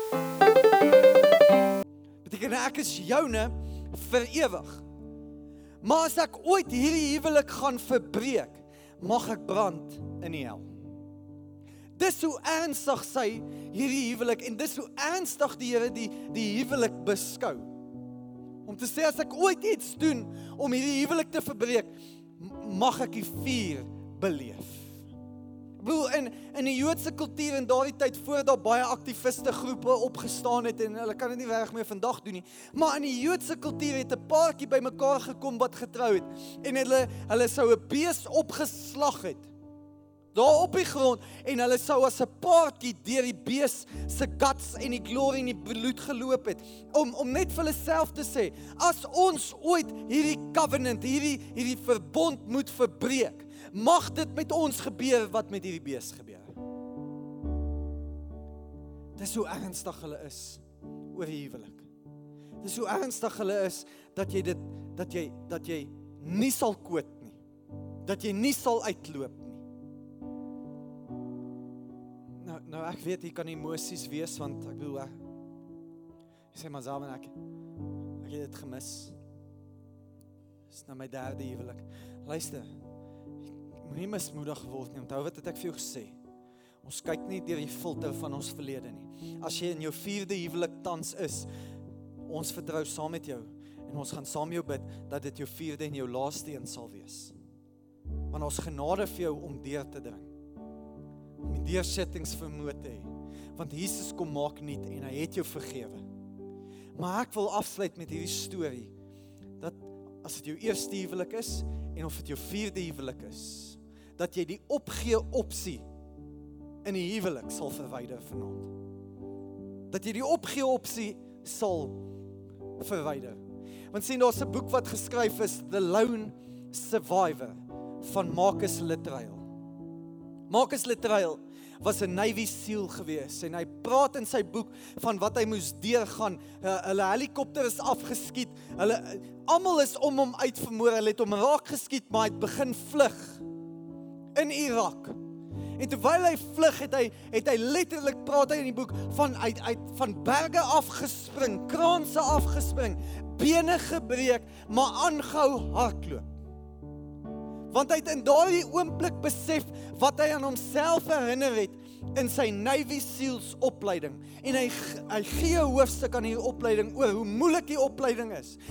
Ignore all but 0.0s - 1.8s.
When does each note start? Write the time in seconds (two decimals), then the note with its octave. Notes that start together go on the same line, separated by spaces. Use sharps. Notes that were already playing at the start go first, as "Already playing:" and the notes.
Already playing: A4
0.12 E3 C4
0.41 G4
0.47 A4
0.56 C5
0.64 A4
0.72 G4
0.81 G3 D4 A4
0.92 C5
1.03 C5
1.15 C5
1.23 D5
1.32 E5
1.41 D5
1.49 G3 C4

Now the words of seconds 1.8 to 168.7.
beteken ek is joune vir ewig. Maar as ek ooit hierdie huwelik gaan verbreek, mag ek brand in die hel. Dis hoe ernstig sy hierdie huwelik en dis hoe ernstig die Here die die huwelik beskou. Om te sê as ek ooit iets doen om hierdie huwelik te verbreek, mag ek die vuur beleef. Bro in in die Joodse kultuur in daardie tyd voor daar baie aktiviste groepe opgestaan het en hulle kan dit nie reg meer vandag doen nie. Maar in die Joodse kultuur het 'n paartjie bymekaar gekom wat getrou het en hulle hulle sou 'n bees opgeslag het. Daar op die grond en hulle sou as 'n party deur die bees se guts en die glory en die bloed geloop het om om net vir hulle self te sê as ons ooit hierdie covenant hierdie hierdie verbond moet verbreek mag dit met ons gebeur wat met hierdie bees gebeur Dis hoe ernstig hulle is oor die huwelik. Dis hoe ernstig hulle is dat jy dit dat jy dat jy nie sal koot nie. Dat jy nie sal uitloop Nou ek weet hier kan emosies wees want ek bedoel ek sê maar self en ek ek het dit gemis. Dis nou my derde huwelik. Luister. Moenie mismoedig word nie. Onthou wat het ek vir jou gesê? Ons kyk nie deur die filter van ons verlede nie. As jy in jou 4de huwelik tans is, ons vertrou saam met jou en ons gaan saam jou bid dat dit jou 4de en jou laaste een sal wees. Want ons genade vir jou om deur te dring. Om die deursettings vermoë te hê. Want Jesus kom maak nuut en hy het jou vergewe. Maar ek wil afsluit met hierdie storie dat as dit jou eerste huwelik is en of dit jou 4de huwelik is, dat jy die opgee opsie in die huwelik sal verwyder vanaand. Dat jy die opgee opsie sal verwyder. Want sien daar's 'n boek wat geskryf is The Lone Survivor van Marcus Luttrell. Marcus Luttrell was 'n Navy SEAL gewees en hy praat in sy boek van wat hy moes deurgaan. Hulle helikopter is afgeskiet. Hulle almal is om hom uitvermoor. Hulle het hom raak geskiet, maar hy het begin vlug in Irak. En terwyl hy vlug het hy het hy letterlik praat hy in die boek van uit uit van berge afgespring, kraanse afgespring, bene gebreek, maar aangehou hardloop. Want hy het in daardie oomblik besef wat hy aan homself herinner het in sy Navy SEALs opleiding en hy hy gee 'n hoofstuk aan hierdie opleiding oor hoe moeilik die opleiding is.